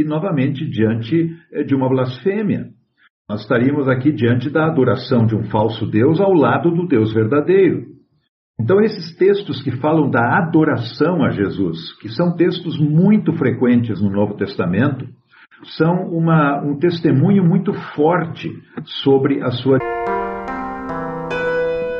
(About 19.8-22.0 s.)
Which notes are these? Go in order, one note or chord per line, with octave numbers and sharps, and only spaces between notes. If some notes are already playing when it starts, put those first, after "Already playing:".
Already playing: F4 A#4
G3
C4
E3
E4 B4